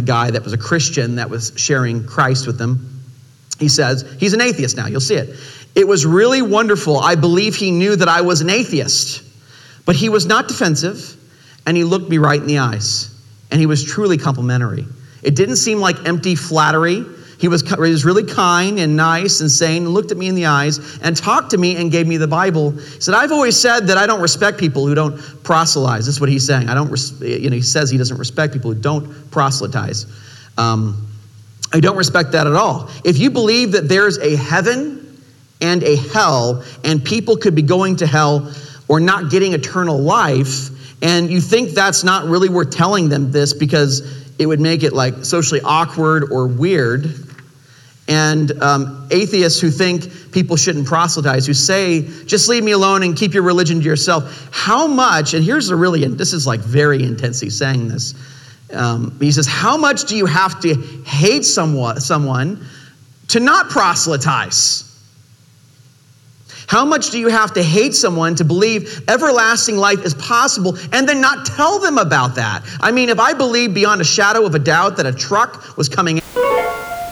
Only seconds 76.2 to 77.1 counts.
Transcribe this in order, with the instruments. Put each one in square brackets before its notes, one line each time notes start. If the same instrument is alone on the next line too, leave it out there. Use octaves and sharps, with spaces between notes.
[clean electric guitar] B4
C#5
A4
F5